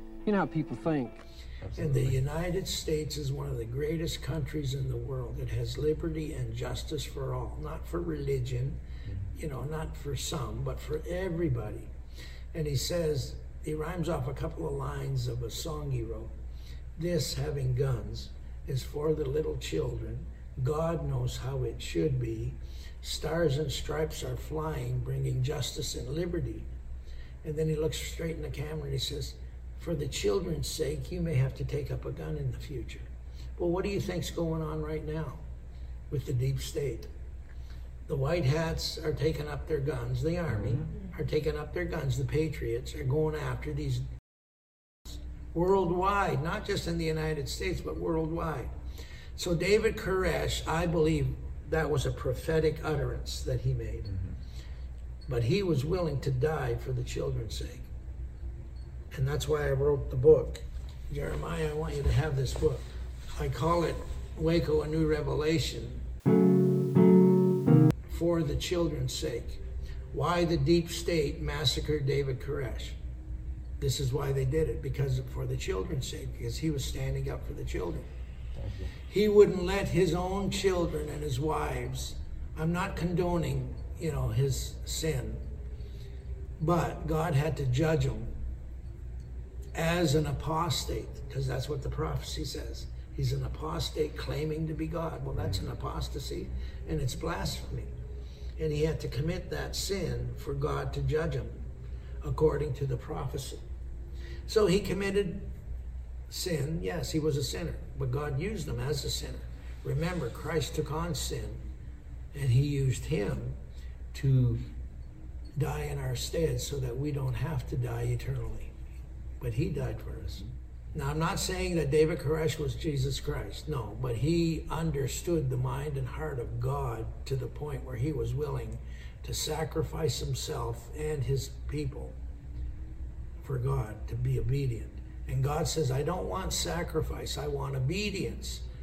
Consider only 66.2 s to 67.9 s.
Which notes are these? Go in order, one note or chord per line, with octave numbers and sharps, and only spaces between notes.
C#3 F#3 A3
C#3 F#3 A3
C3 D#3 A#3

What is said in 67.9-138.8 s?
for the children's sake. Why the deep state massacred David Koresh. This is why they did it, because for the children's sake, because he was standing up for the children. He wouldn't let his own children and his wives. I'm not condoning, you know, his sin, but God had to judge him as an apostate, because that's what the prophecy says. He's an apostate claiming to be God. Well, that's an apostasy, and it's blasphemy. And he had to commit that sin for God to judge him, according to the prophecy. So he committed sin. Yes, he was a sinner, but God used him as a sinner. Remember, Christ took on sin, and he used him to die in our stead so that we don't have to die eternally. But he died for us. Now, I'm not saying that David Koresh was Jesus Christ, no, but he understood the mind and heart of God to the point where he was willing to sacrifice himself and his people for God to be obedient. And God says, I don't want sacrifice, I want obedience.